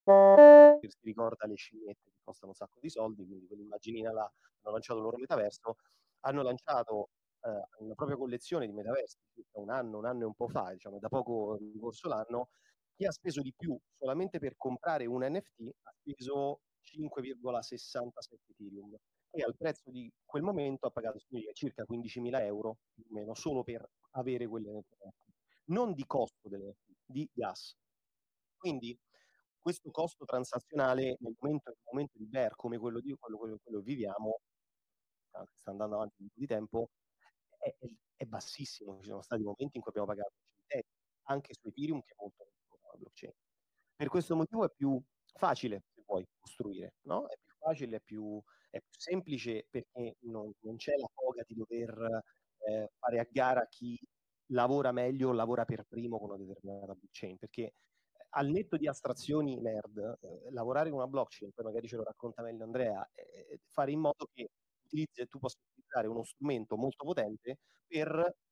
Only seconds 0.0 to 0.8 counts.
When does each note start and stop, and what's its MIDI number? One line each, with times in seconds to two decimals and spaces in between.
0.08 0.35 55
0.37 0.69 62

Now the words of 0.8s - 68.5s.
ricorda le scimmiette che costano un sacco di soldi, quindi quell'immaginina là hanno lanciato il loro metaverso, hanno lanciato eh, una propria collezione di metaversi circa un anno, un anno e un po' fa, diciamo, da poco in corso l'anno, chi ha speso di più solamente per comprare un NFT ha speso 5,67 Ethereum e al prezzo di quel momento ha pagato circa 15.000 euro più o meno solo per avere quelle non di costo delle di gas. Quindi questo costo transazionale nel momento, nel momento di bear come quello di quello, quello, quello viviamo, sta andando avanti un po' di tempo, è, è, bassissimo. Ci sono stati momenti in cui abbiamo pagato anche su Ethereum, che è molto la blockchain. Per questo motivo è più facile, se vuoi, costruire, no? È più facile, è più, è più semplice perché non, non, c'è la foga di dover eh, fare a gara chi lavora meglio lavora per primo con una determinata blockchain, perché eh, al netto di astrazioni nerd, eh, lavorare con una blockchain, poi magari ce lo racconta meglio Andrea, eh, fare in modo che utilizzi, tu possa utilizzare uno strumento molto potente per